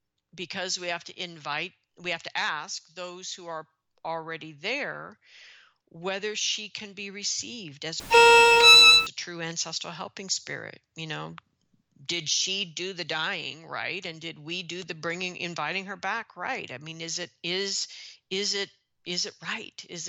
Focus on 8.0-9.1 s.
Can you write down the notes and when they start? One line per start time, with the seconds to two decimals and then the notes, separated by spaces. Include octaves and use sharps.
8.12 A#4 E7
8.62 E6